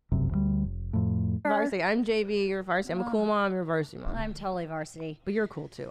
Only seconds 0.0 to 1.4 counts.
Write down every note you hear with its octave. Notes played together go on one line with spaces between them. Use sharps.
F1 B1 F#2 C3
D2 E3 G3
F1
F2 A2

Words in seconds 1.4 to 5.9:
You're varsity. I'm JV. You're a varsity. I'm a cool mom. You're a varsity mom. I'm totally varsity. but you're cool too.